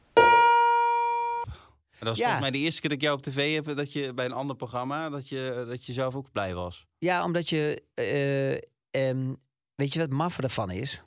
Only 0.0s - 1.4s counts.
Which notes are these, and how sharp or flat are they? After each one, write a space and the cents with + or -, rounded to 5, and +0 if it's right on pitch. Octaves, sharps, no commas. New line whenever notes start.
A#4 +20